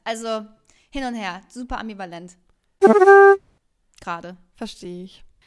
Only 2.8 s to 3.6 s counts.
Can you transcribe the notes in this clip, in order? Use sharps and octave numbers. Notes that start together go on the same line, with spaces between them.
G4
A3
G#4
F#4
G4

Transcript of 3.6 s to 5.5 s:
Gerade. Verstehe ich.